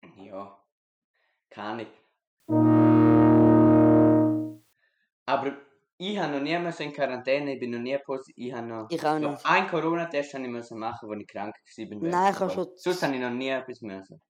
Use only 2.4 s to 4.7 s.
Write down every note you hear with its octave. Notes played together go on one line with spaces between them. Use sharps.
A#2 D#4